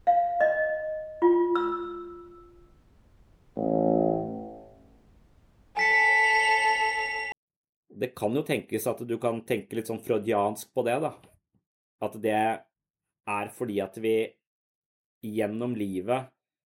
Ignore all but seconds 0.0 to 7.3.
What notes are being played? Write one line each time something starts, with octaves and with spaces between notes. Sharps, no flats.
F5
D#5
F4
E6
A1
A4 G#5 B6 C#7 F7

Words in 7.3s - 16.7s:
Det kan jo tenkes at du kan tenke litt sånn freudiansk på det, da. At det er fordi at vi gjennom livet